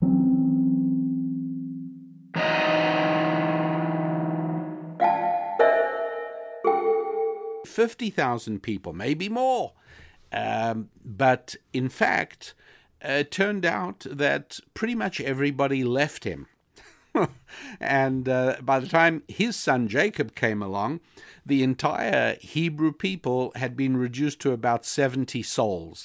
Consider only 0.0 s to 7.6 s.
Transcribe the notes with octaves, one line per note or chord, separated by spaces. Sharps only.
E3 F#3 C4 C#4
E3 F#3 D#4 C5 D#5
D5 F5 G5 A5
A#4 C5 C#5 D#5 E5 G#5
G#4 A4 G5